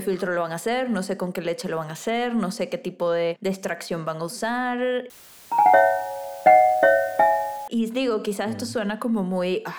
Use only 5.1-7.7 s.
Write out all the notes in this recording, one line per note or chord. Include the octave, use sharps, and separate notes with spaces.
A#5
G#5
F#5
C#5 E5
D#5 F#5
C#5 E5
E5 G#5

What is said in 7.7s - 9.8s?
Y digo, quizás esto mm. suena como muy,